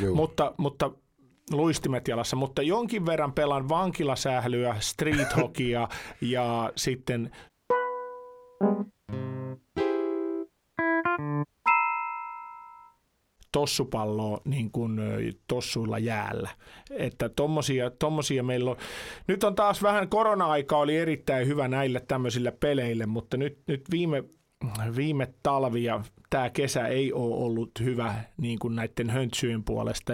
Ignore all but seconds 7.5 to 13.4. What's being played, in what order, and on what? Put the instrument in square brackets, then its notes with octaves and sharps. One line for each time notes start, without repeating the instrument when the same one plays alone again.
[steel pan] B4
[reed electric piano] G3 G#3 B3
[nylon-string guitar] G#2 C3
E4 G4 G#4 C5
[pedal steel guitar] E4
F4
D3
[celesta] A#5 B5 E6 C7 D#7 E7